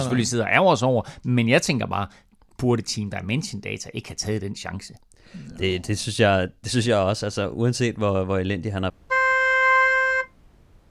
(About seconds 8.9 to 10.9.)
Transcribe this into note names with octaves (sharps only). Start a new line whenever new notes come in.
C5 C6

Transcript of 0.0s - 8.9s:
selvfølgelig sidde og ærge os over, men jeg tænker bare, burde Team Dimension Data ikke have taget den chance? Det, det, synes jeg, det synes jeg også, altså uanset hvor, hvor elendig han har